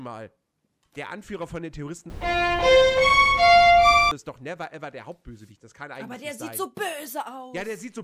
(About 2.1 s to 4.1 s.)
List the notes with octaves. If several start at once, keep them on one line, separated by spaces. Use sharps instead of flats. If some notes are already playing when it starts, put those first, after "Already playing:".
F4
C5
C#6
F5
D6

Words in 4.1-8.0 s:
ist doch never ever der Hauptbösewicht. Das kann eigentlich Aber der sieht sein. so böse aus. Ja, der sieht so